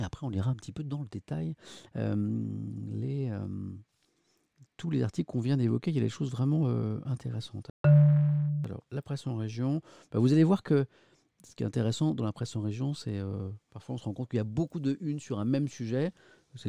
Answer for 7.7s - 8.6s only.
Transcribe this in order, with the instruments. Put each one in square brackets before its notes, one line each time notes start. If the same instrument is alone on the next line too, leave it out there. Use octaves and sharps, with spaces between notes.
[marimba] D3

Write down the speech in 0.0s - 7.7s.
et après, on lira un petit peu dans le détail euh, euh, tous les articles qu'on vient d'évoquer. Il y a des choses vraiment euh, intéressantes.